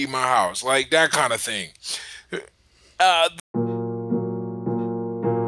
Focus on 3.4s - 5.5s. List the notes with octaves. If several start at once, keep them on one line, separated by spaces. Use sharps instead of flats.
A#2 F#3 A#3
A#2 F#3 A#3
A#2 F#3 A#3
A#2 F#3 A#3